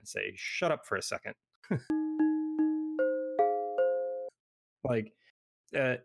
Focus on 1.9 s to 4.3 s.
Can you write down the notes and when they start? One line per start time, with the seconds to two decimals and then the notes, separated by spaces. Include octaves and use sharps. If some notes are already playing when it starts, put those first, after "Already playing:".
Already playing: D#4
2.19 D#4
2.59 D#4
2.99 C5
3.39 G#4 F5
3.78 C5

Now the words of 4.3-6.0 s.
like, uh,